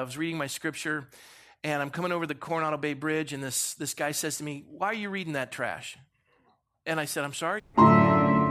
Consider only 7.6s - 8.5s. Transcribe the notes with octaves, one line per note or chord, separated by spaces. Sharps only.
F#2 A2 D3 F4 E5 A#5 C6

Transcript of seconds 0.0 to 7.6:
was reading my scripture, and I'm coming over the Coronado Bay Bridge, and this, this guy says to me, Why are you reading that trash? And I said, I'm sorry.